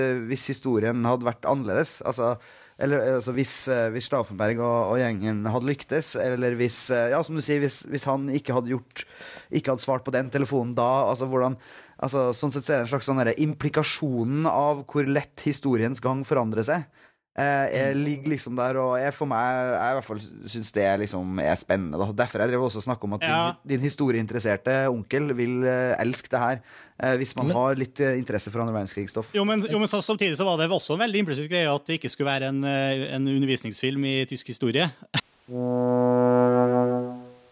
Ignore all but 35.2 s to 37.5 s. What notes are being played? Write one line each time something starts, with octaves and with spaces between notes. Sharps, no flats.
B2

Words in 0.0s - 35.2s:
hvis historien hadde vært annerledes. Altså eller altså, hvis, hvis Stauffenberg og, og, gjengen hadde lyktes, eller hvis Ja, som du sier, hvis, hvis, han ikke hadde gjort Ikke hadde svart på den telefonen da, altså hvordan Altså, sånn sett så er det en slags sånn implikasjonen av hvor lett historiens gang forandrer seg. Eh, jeg ligger liksom der, og jeg for meg Jeg i hvert fall syns det liksom er spennende. Da. Derfor jeg drev også og snakka om at ja. din, din, historieinteresserte onkel vil uh, elske det her. Uh, hvis man men, har litt uh, interesse for andre verdenskrigsstoff. Jo, men, jo, men så, samtidig så var det også en veldig implisitt greie at det ikke skulle være en, en undervisningsfilm i tysk historie.